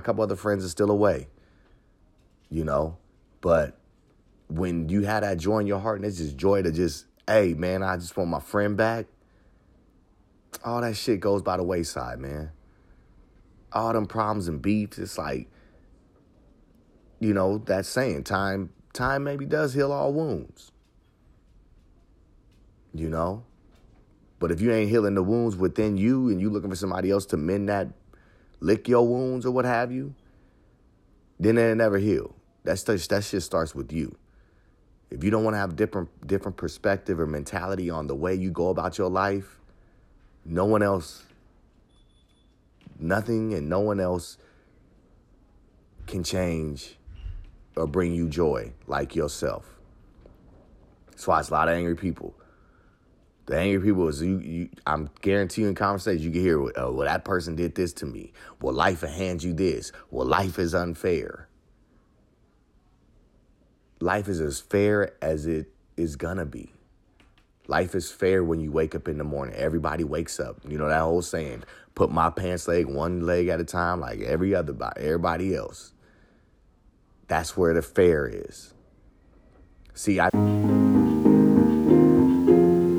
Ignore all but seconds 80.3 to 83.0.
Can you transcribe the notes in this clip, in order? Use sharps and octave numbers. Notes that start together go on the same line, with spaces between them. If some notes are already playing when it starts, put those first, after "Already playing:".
G#2
G#3 C4
D#2
D#3 G#3 C4
D#2
D#3 C4 F4
F2
F3 C4 F4 G#4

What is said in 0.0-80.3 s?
couple other friends are still away, you know? But when you have that joy in your heart and it's just joy to just, hey, man, I just want my friend back, all that shit goes by the wayside, man. All them problems and beefs, it's like, you know, that saying, time time maybe does heal all wounds. You know? But if you ain't healing the wounds within you and you looking for somebody else to mend that, lick your wounds or what have you, then it never heal. That's that shit starts with you. If you don't want to have different different perspective or mentality on the way you go about your life, no one else, nothing and no one else can change or bring you joy like yourself. That's why it's a lot of angry people. The angry people is you. you I'm guaranteeing conversations you can hear. Oh, well, that person did this to me. Well, life hands you this. Well, life is unfair. Life is as fair as it is gonna be. Life is fair when you wake up in the morning. Everybody wakes up. You know that whole saying, put my pants leg one leg at a time like every other everybody else. That's where the fair is. See, I